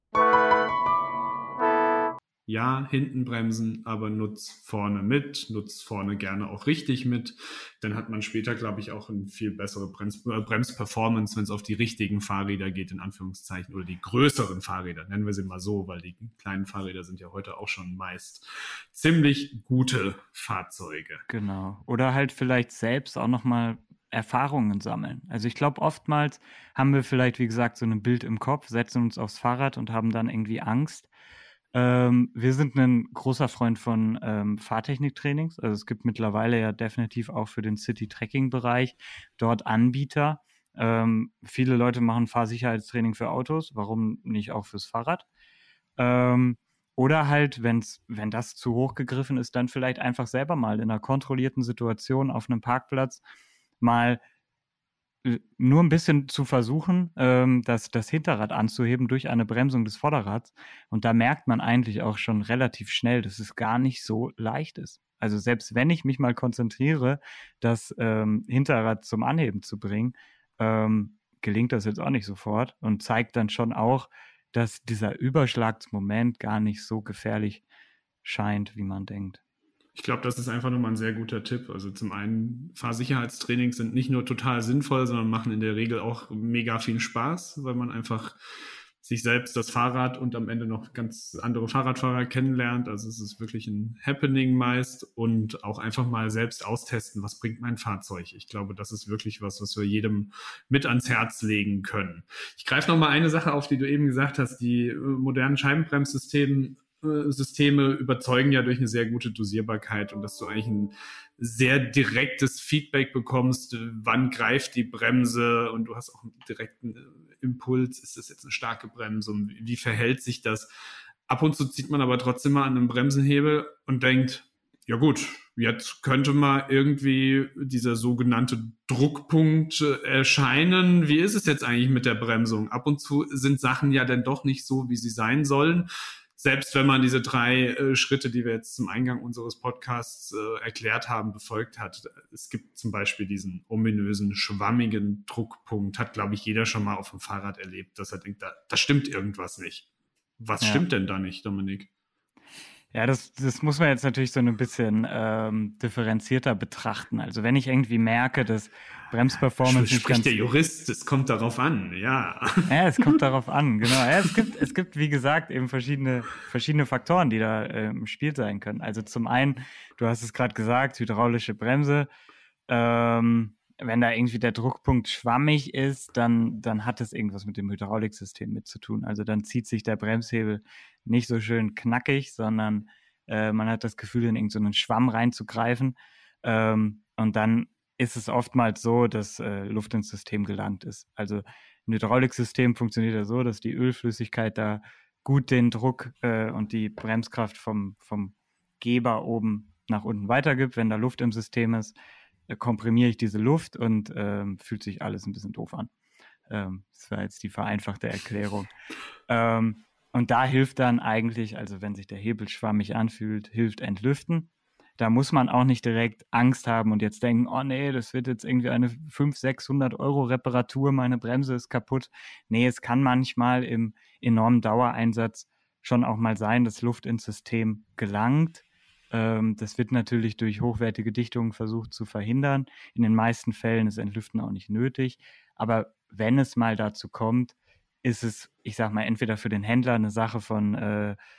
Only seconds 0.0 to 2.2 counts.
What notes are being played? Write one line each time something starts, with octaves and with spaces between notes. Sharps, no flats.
A3 E4 B4 F#5 C#6
B5
B5
C#6
D6
B3 E4 A4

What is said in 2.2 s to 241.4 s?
ja, hinten bremsen, aber nutz vorne mit, nutz vorne gerne auch richtig mit. Dann hat man später, glaube ich, auch eine viel bessere Brems äh, Bremsperformance, wenn es auf die richtigen Fahrräder geht, in Anführungszeichen, oder die größeren Fahrräder, nennen wir sie mal so, weil die kleinen Fahrräder sind ja heute auch schon meist ziemlich gute Fahrzeuge. Genau. Oder halt vielleicht selbst auch nochmal Erfahrungen sammeln. Also ich glaube, oftmals haben wir vielleicht, wie gesagt, so ein Bild im Kopf, setzen uns aufs Fahrrad und haben dann irgendwie Angst. Ähm, wir sind ein großer Freund von ähm, Fahrtechniktrainings. Also es gibt mittlerweile ja definitiv auch für den City-Tracking-Bereich dort Anbieter. Ähm, viele Leute machen Fahrsicherheitstraining für Autos. Warum nicht auch fürs Fahrrad? Ähm, oder halt, wenn's, wenn das zu hoch gegriffen ist, dann vielleicht einfach selber mal in einer kontrollierten Situation auf einem Parkplatz mal nur ein bisschen zu versuchen, ähm, das, das Hinterrad anzuheben durch eine Bremsung des Vorderrads. Und da merkt man eigentlich auch schon relativ schnell, dass es gar nicht so leicht ist. Also selbst wenn ich mich mal konzentriere, das ähm, Hinterrad zum Anheben zu bringen, ähm, gelingt das jetzt auch nicht sofort und zeigt dann schon auch, dass dieser Überschlagsmoment gar nicht so gefährlich scheint, wie man denkt. Ich glaube, das ist einfach nochmal ein sehr guter Tipp. Also zum einen, Fahrsicherheitstrainings sind nicht nur total sinnvoll, sondern machen in der Regel auch mega viel Spaß, weil man einfach sich selbst das Fahrrad und am Ende noch ganz andere Fahrradfahrer kennenlernt. Also es ist wirklich ein Happening meist und auch einfach mal selbst austesten, was bringt mein Fahrzeug. Ich glaube, das ist wirklich was, was wir jedem mit ans Herz legen können. Ich greife noch mal eine Sache auf, die du eben gesagt hast. Die äh, modernen Scheibenbremssysteme Systeme überzeugen ja durch eine sehr gute Dosierbarkeit und dass du eigentlich ein sehr direktes Feedback bekommst, wann greift die Bremse und du hast auch einen direkten Impuls, ist das jetzt eine starke Bremse und wie verhält sich das? Ab und zu zieht man aber trotzdem mal an einem Bremsenhebel und denkt, ja gut, jetzt könnte mal irgendwie dieser sogenannte Druckpunkt äh, erscheinen. Wie ist es jetzt eigentlich mit der Bremsung? Ab und zu sind Sachen ja dann doch nicht so, wie sie sein sollen. Selbst wenn man diese drei äh, Schritte, die wir jetzt zum Eingang unseres Podcasts äh, erklärt haben, befolgt hat. Es gibt zum Beispiel diesen ominösen, schwammigen Druckpunkt, hat, glaube ich, jeder schon mal auf dem Fahrrad erlebt, dass er denkt, da, da stimmt irgendwas nicht. Was ja. stimmt denn da nicht, Dominik? Ja, das, das muss man jetzt natürlich so ein bisschen ähm, differenzierter betrachten. Also wenn ich irgendwie merke, dass Bremsperformance Spricht nicht ganz der Jurist, es kommt darauf an, ja. Ja, es kommt darauf an, genau. Ja, es gibt, es gibt, wie gesagt, eben verschiedene, verschiedene Faktoren, die da äh, im Spiel sein können. Also zum einen, du hast es gerade gesagt, hydraulische Bremse. Ähm, wenn da irgendwie der Druckpunkt schwammig ist, dann, dann hat es irgendwas mit dem Hydrauliksystem mit zu tun. Also dann zieht sich der Bremshebel nicht so schön knackig, sondern äh, man hat das Gefühl, in irgendeinen Schwamm reinzugreifen. Ähm, und dann ist es oftmals so, dass äh, Luft ins System gelangt ist. Also ein Hydrauliksystem funktioniert ja so, dass die Ölflüssigkeit da gut den Druck äh, und die Bremskraft vom, vom Geber oben nach unten weitergibt, wenn da Luft im System ist komprimiere ich diese Luft und ähm, fühlt sich alles ein bisschen doof an. Ähm, das war jetzt die vereinfachte Erklärung. ähm, und da hilft dann eigentlich, also wenn sich der Hebel schwammig anfühlt, hilft Entlüften. Da muss man auch nicht direkt Angst haben und jetzt denken, oh nee, das wird jetzt irgendwie eine 500, 600 Euro Reparatur, meine Bremse ist kaputt. Nee, es kann manchmal im enormen Dauereinsatz schon auch mal sein, dass Luft ins System gelangt ähm, das wird natürlich durch hochwertige Dichtungen versucht zu verhindern. In den meisten Fällen ist Entlüften auch nicht nötig. Aber wenn es mal dazu kommt, ist es, ich sag mal, entweder für den Händler eine Sache von äh,